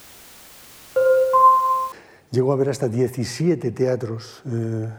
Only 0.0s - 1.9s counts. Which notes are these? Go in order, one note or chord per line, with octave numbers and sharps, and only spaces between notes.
C5
C6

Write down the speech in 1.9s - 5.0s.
llegó a haber hasta 17 teatros